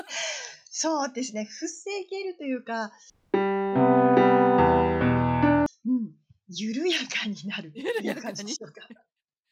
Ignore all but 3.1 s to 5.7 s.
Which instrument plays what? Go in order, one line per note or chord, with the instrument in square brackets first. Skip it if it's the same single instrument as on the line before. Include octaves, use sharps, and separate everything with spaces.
[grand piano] G3
[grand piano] C3 [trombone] B3
[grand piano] G3
E2
B2
D4